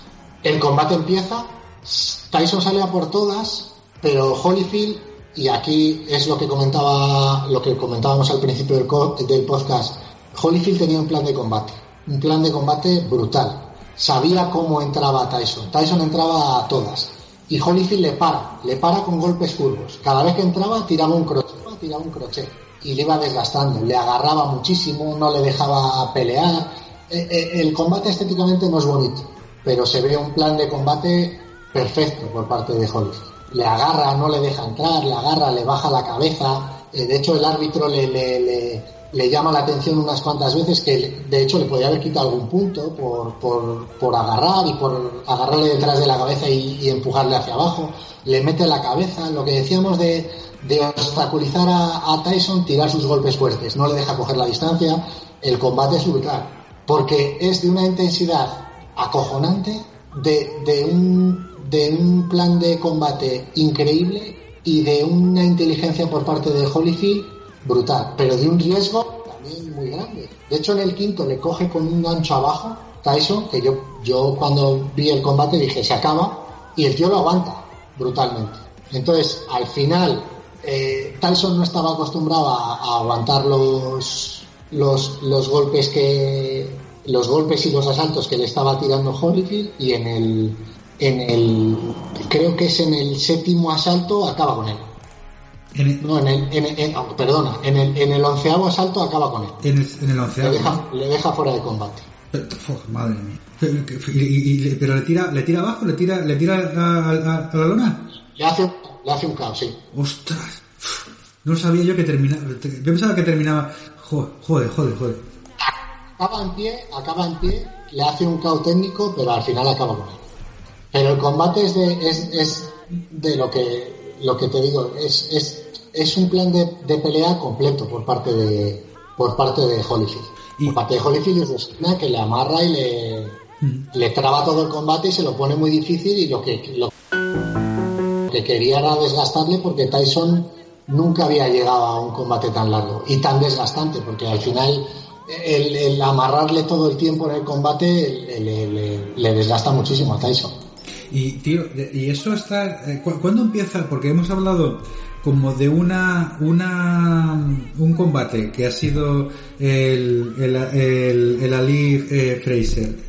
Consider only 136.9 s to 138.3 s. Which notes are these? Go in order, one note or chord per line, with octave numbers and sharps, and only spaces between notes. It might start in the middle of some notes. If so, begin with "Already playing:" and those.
F#3 F#6
A1
A2
F#3
F#3